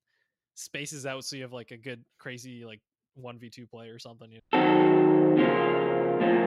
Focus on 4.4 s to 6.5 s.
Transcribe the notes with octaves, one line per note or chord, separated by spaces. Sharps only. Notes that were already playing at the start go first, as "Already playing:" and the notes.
D#3 F#3 C4 F#4 A4
C#3 F3 A#3 C#4 F4
A2 F3 A#3 C#4